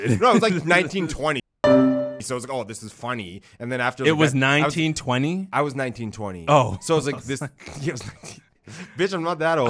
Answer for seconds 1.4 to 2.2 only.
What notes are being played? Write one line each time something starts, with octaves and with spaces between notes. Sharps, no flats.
D5
C3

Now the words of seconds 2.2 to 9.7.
So I was like, oh, this is funny. And then after It like, was I- I 1920. I was 1920. Oh. so I was like, this. yeah, it was 19 Bitch, I'm not that old.